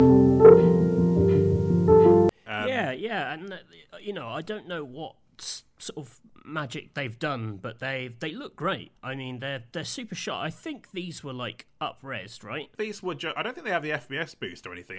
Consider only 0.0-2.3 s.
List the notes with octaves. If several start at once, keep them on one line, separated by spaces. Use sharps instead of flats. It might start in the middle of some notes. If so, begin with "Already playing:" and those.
Already playing: F2 C3 A4
G3
G3
A4
F3 A#4
F3
F3
F3
G2
D3
G2
F3
G2 A4
G3 F4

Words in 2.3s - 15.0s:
Um, yeah, yeah, and uh, you know I don't know what sort of magic they've done, but they they look great. I mean, they're they're super sharp. I think these were like up res, right? These were. Ju- I don't think they have the FPS boost or anything.